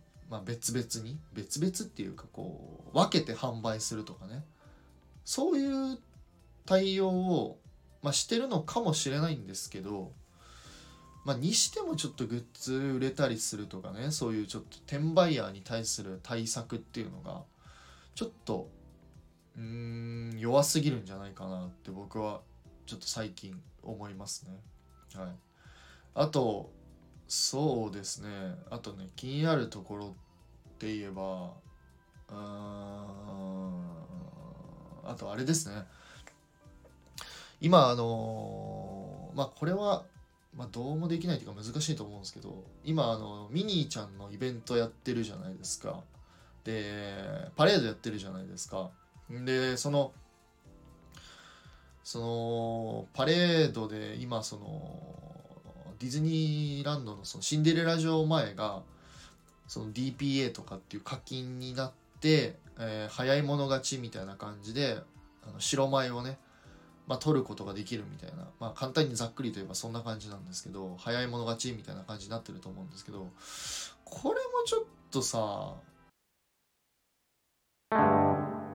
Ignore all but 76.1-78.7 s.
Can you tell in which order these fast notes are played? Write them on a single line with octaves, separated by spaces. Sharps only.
A3 G#3 D3 G2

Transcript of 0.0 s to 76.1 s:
まあ、別々に別々っていうかこう分けて販売するとかねそういう対応を、まあ、してるのかもしれないんですけど、まあ、にしてもちょっとグッズ売れたりするとかねそういうちょっと転売ヤーに対する対策っていうのがちょっとうーん弱すぎるんじゃないかなって僕はちょっと最近思いますね。はい、あとそうですね。あとね気になるところって言えばうーんあとあれですね。今あのまあこれは、まあ、どうもできないというか難しいと思うんですけど今あのミニーちゃんのイベントやってるじゃないですか。でパレードやってるじゃないですか。でそのそのパレードで今そのディズニーランドのそのシンデレラ城前が その DPA とかっていう課金になって、えー、早い者勝ちみたいな感じで あの白米をね、まあ、取ることができるみたいな、まあ、簡単にざっくりと言えばそんな感じなんですけど早い者勝ちみたいな感じになってると思うんですけどこれもちょっとさ